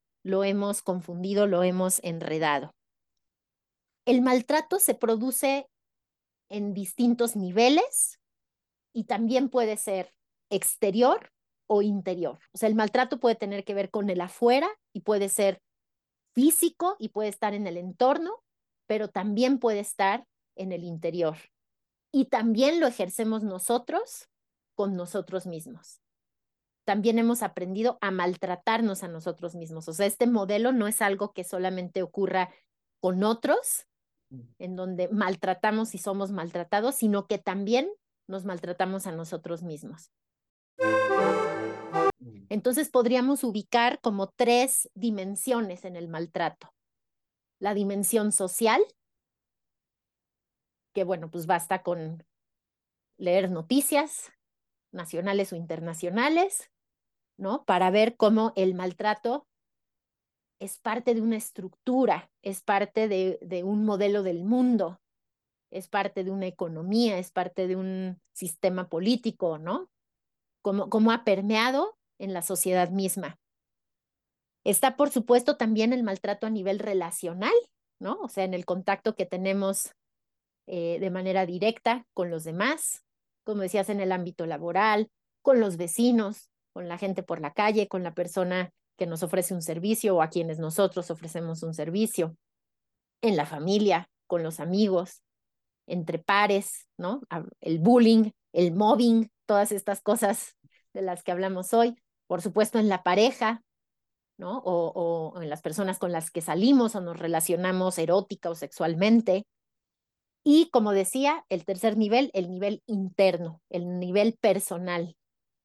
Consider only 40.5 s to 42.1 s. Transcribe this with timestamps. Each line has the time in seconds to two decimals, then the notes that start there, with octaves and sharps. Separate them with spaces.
40.80 A2 C5
41.09 G4
41.18 E3 G3 A4
41.55 A2
41.92 E3 G4